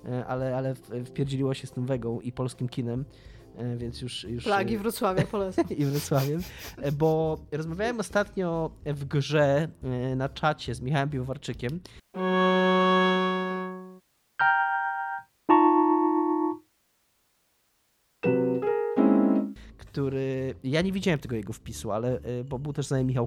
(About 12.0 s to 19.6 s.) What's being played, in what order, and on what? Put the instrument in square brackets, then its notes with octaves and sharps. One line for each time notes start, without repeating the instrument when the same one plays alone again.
[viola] F#3 C#5
[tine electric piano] G5 A#5 F6 G6
D#4 F4 A5 A#5 C#6
[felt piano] C3 F#3 B4 E7
G#4 A#4
G#3 A#3 C4 C#4 D#4 E4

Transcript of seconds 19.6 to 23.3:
który, ja nie widziałem tego jego wpisu, ale, e, bo był też z nami Michał